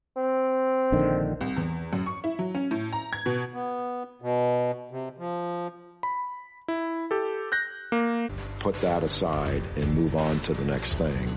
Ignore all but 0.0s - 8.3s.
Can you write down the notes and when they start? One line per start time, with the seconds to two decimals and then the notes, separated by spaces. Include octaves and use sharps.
0.17 C4
0.92 A#1 D3 D#3
1.41 C2
1.56 E2
1.93 F#2
2.06 C#6
2.24 E4
2.39 F#3
2.55 C#4
2.71 A2
2.93 A#5
3.13 G#6
3.26 B2
3.54 B3
4.22 B2
4.91 C3
5.18 F3
6.03 B5
6.68 E4
7.11 G4 A4
7.52 F#6 G6 A#6
7.92 A#3